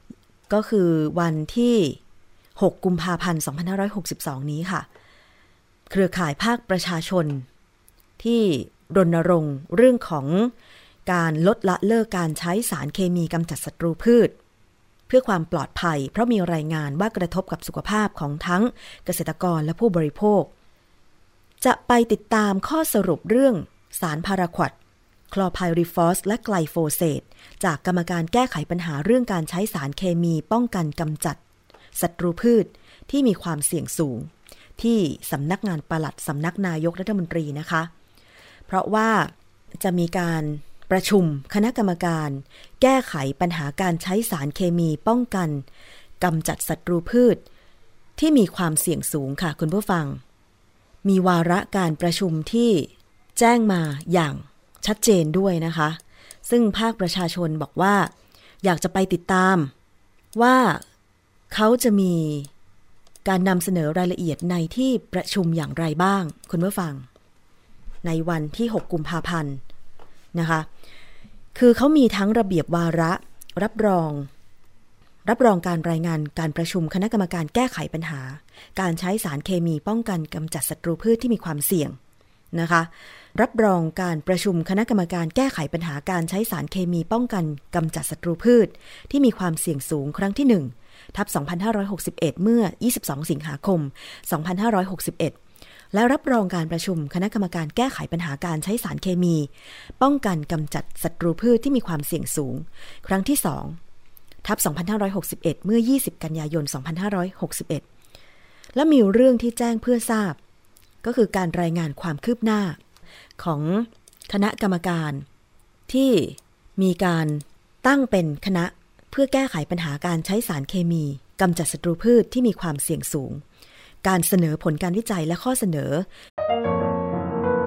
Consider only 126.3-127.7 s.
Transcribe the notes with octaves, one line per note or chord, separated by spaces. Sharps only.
D#5
A#3 F5
F2 C#5
F2 C#5
A#3
F#1
A#3
B4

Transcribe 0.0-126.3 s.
ก็คือวันที่ 6 กุมภาพันธ์ 2562 นี้ค่ะ เครือข่ายภาคประชาชนที่รณรงค์เรื่องของการลดละเลิกการใช้สารเคมีกำจัดศัตรูพืชเพื่อความปลอดภัย เพราะมีรายงานว่ากระทบกับสุขภาพของทั้งเกษตรกรและผู้บริโภคจะไปติดตามข้อสรุปเรื่องสารพาราควอตคลอร์ไพริฟอสและไกลโฟเซตจากกรรมการแก้ไขปัญหาเรื่องการใช้สารเคมีป้องกันกำจัดศัตรูพืชที่มีความเสี่ยงสูงที่สำนักงานปลัดสำนักนายกรัฐมนตรีนะคะเพราะว่าจะมีการประชุมคณะกรรมการแก้ไขปัญหาการใช้สารเคมีป้องกันกำจัดศัตรูพืชที่มีความเสี่ยงสูงค่ะคุณผู้ฟังมีวาระการประชุมที่แจ้งมาอย่างชัดเจนด้วยนะคะซึ่งภาคประชาชนบอกว่าอยากจะไปติดตามว่าเขาจะมีการนำเสนอรายละเอียดในที่ประชุมอย่างไรบ้าง คุณผู้ฟัง ในวันที่ 6 กุมภาพันธ์ นะคะคือเขามีทั้งระเบียบวาระรับรองรับรองการรายงานการประชุมคณะกรรมการแก้ไขปัญหาการใช้สารเคมีป้องกันกำจัดศัตรูพืชที่มีความเสี่ยงนะคะรับรองการประชุมคณะกรรมการแก้ไขปัญหาการใช้สารเคมีป้องกันกำจัดศัตรูพืชที่มีความเสี่ยงสูงครั้งที่ 1 ทับ 2561 เมื่อ 22 สิงหาคม 2561 และรับรองการประชุมคณะกรรมการแก้ไขปัญหาการใช้สารเคมี ป้องกันกำจัดศัตรูพืชที่มีความเสี่ยงสูง ครั้งที่ 2 ทับ 2561 เมื่อ 20 กันยายน 2561 และมีเรื่องที่แจ้งเพื่อทราบ ก็คือการรายงานความคืบหน้าของคณะกรรมการที่มีการตั้งเป็นคณะเพื่อแก้ไขปัญหาการใช้สารเคมีกำจัดศัตรูพืชที่มีความเสี่ยงสูงการเสนอผลการวิจัยและข้อเสนอ